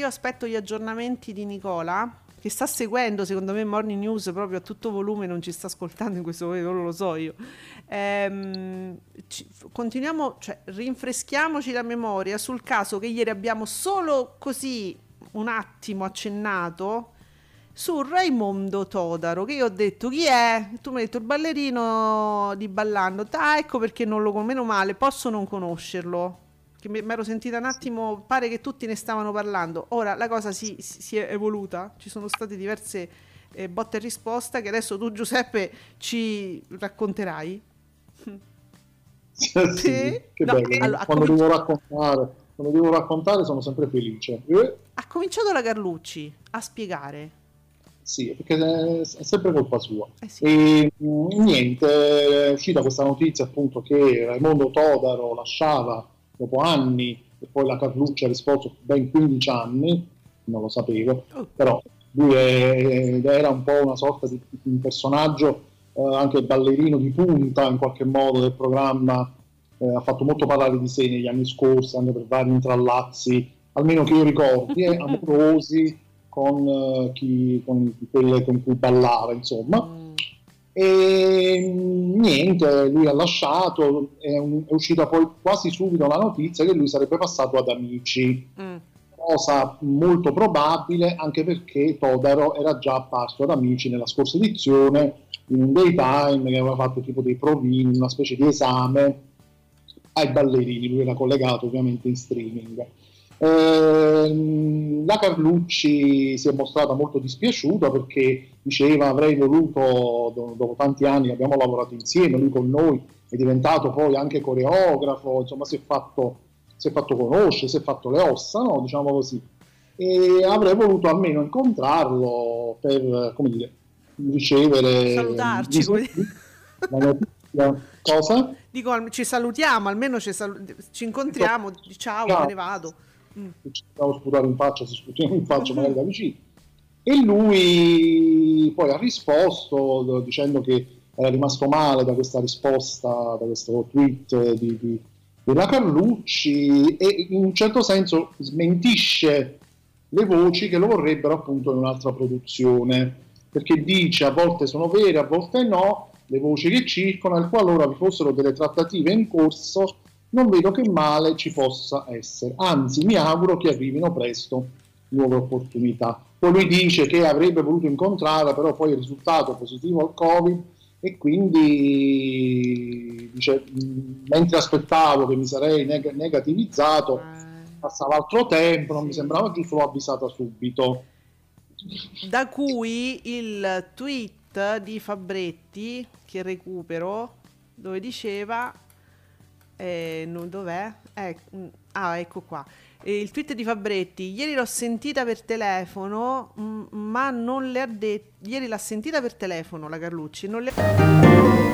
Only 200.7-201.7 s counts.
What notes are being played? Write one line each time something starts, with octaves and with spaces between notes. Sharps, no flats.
G2 D#5
D#3 G4
A#3 D4 F4 F#4 C5
B4